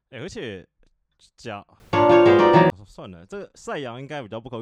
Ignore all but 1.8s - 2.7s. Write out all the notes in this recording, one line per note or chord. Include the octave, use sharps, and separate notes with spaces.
A#2 D4 F4 C#5
F4 C5 C#5
G#3 B3 C5
D#4 F#4 D5
D#3 E3 F#3 A#3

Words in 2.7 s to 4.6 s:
算了，这个赛扬应该比较不可。